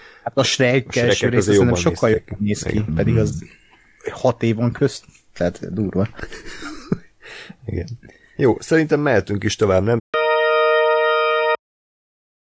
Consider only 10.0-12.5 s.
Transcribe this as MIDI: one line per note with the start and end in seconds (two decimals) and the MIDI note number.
10.14 11.55 70
10.14 11.55 75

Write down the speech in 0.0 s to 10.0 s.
Hát a Shrek első rész azért szerintem sokkal jobban néz ki, Igen. pedig az hat év van közt. Tehát durva. igen. Jó, szerintem mehetünk is tovább, nem?